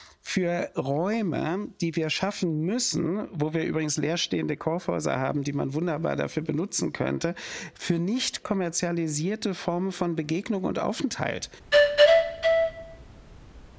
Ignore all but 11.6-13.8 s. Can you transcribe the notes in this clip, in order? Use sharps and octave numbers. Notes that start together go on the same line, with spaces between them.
D5
D5
E5
E5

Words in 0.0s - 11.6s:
für Räume, die wir schaffen müssen, wo wir übrigens leerstehende Kaufhäuser haben, die man wunderbar dafür benutzen könnte, für nicht kommerzialisierte Formen von Begegnung und Aufenthalt?